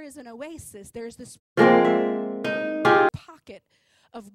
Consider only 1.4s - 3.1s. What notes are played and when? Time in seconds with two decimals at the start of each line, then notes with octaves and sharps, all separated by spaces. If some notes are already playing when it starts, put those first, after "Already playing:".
1.57 F3 G#3 A#3 C4
1.85 E5
2.44 D#4
2.85 D#4 F4 G4 G#4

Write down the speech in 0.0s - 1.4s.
is an oasis, there's this